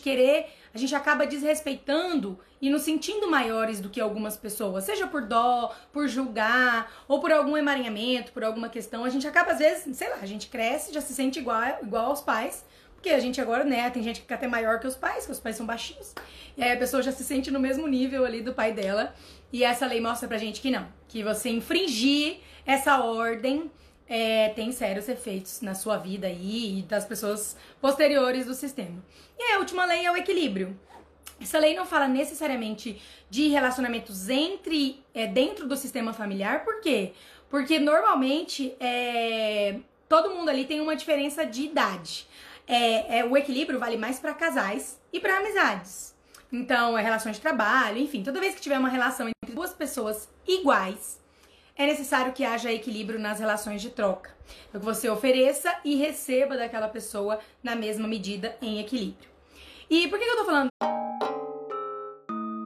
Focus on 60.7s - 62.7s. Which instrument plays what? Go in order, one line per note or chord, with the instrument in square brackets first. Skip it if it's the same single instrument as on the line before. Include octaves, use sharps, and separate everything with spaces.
[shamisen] D3 D#4 [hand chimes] A#3 G5 G#5
[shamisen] D3 C4 C#4 [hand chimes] A4
[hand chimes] G#4 C5 E6
A3 E4 D#6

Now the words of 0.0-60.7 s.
querer, a gente acaba desrespeitando e nos sentindo maiores do que algumas pessoas, seja por dó, por julgar, ou por algum emaranhamento, por alguma questão. A gente acaba, às vezes, sei lá, a gente cresce, já se sente igual, igual aos pais, porque a gente agora, né, tem gente que fica até maior que os pais, que os pais são baixinhos. E aí a pessoa já se sente no mesmo nível ali do pai dela. E essa lei mostra pra gente que não, que você infringir essa ordem é, tem sérios efeitos na sua vida aí e das pessoas posteriores do sistema. E a última lei é o equilíbrio. Essa lei não fala necessariamente de relacionamentos entre é, dentro do sistema familiar, por quê? Porque normalmente é, todo mundo ali tem uma diferença de idade. É, é o equilíbrio vale mais para casais e para amizades. Então, é relações de trabalho, enfim, toda vez que tiver uma relação entre duas pessoas iguais, é necessário que haja equilíbrio nas relações de troca. Então, que você ofereça e receba daquela pessoa na mesma medida em equilíbrio. E por que eu tô falando